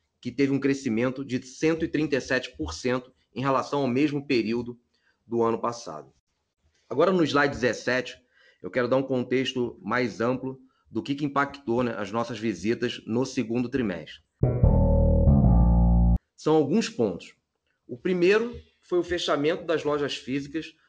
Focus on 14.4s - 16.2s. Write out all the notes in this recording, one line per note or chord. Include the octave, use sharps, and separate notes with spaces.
B2
D#1
C#2
A#1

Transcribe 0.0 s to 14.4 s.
que teve um crescimento de 137% em relação ao mesmo período do ano passado. Agora, no slide 17, eu quero dar um contexto mais amplo do que, que impactou né, as nossas visitas no segundo trimestre.